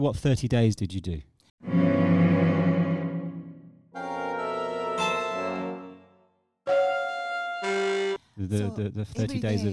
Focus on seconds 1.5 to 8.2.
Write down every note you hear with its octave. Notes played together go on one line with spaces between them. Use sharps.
G2 B2 E3 F3 C#4
F2 B2 C#4 A#4 F5 G5
A4 E5 E6
C5 A5 C6
F#2 A#3
C#5 F5 F#5
G3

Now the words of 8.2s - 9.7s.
The So, the, the thirty days day.